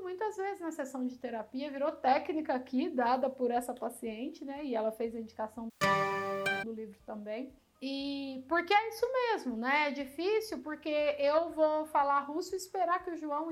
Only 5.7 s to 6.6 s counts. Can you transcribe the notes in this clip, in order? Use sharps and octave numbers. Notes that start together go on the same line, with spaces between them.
G3 D5
G5